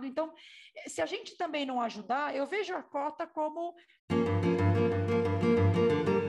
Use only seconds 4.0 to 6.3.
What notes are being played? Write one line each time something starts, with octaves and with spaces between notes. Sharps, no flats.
F3 A#3 C#4
G2
F3 A#3 C#4
G2
F3 A#3
G2
F3 A#3
G2
F3 A#3
G2
F3 A#3
D3
G3 A#3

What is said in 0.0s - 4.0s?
Então, se a gente também não ajudar, eu vejo a cota como